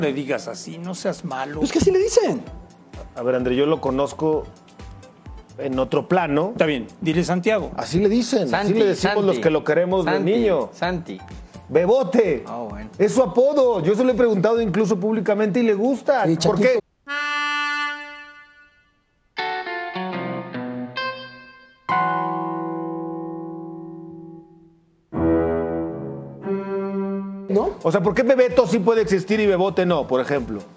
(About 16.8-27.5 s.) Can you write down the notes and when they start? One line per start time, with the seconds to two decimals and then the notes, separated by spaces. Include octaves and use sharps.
17.09 D4
19.38 F#4 A4
19.66 F4
19.95 F#3
20.13 C2 F3
20.54 B2
20.97 C5
21.89 E3 F#3 F#5 B5 C6
25.13 E2
25.89 C#2
26.43 G3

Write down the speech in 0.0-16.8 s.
le digas así, no seas malo. Pues que así le dicen. A ver, André, yo lo conozco en otro plano. Está bien, dile Santiago. Así le dicen, Santi, así le decimos Santi, los que lo queremos Santi, de niño. Santi. Bebote. Ah, bueno. Es su apodo. Yo se lo he preguntado incluso públicamente y le gusta. Y ¿Por qué?